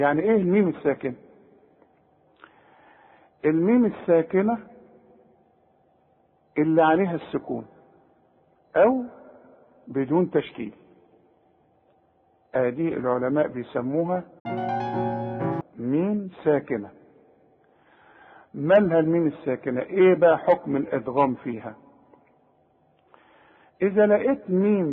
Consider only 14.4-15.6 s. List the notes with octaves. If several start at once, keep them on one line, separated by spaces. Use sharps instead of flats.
A#2 F#3 F5
F#5
G5
G#5
A#2 F#3
C#3 E3 G3